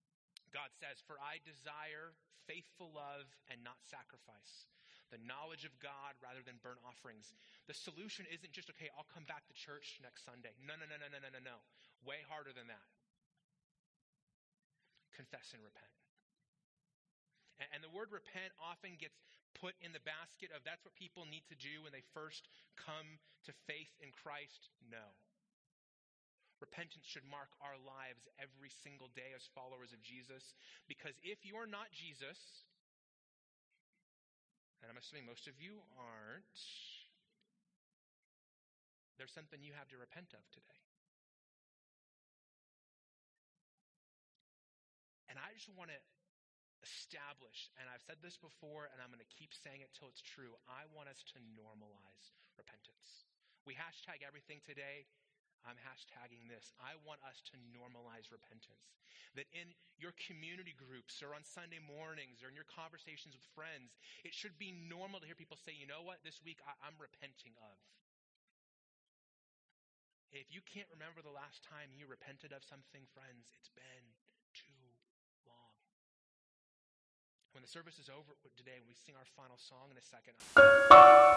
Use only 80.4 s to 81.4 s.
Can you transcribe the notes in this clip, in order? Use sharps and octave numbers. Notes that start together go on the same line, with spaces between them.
C#5 F6
D5 F#5 C#6 D6 E6